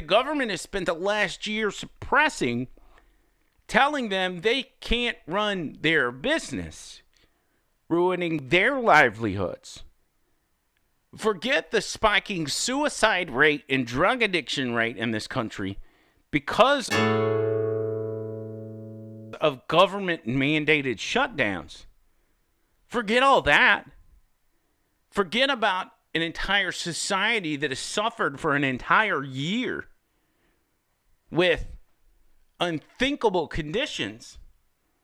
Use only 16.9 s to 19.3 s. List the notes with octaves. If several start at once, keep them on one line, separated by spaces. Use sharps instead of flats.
A2 F#4 G#4 C#5 A5